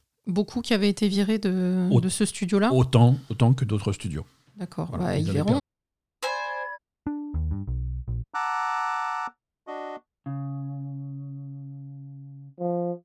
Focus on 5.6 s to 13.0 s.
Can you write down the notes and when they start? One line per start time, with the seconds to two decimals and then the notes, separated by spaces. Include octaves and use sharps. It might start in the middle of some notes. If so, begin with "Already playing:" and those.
6.23 C5 D5 G#5 B5 G#6
7.07 D4
7.34 D#2
7.51 G2
7.67 B1
8.08 A#1
8.34 F#5 A5 A#5 D6 E6 F#6
9.67 D4 F#4 D#5
10.26 C#3
12.60 F3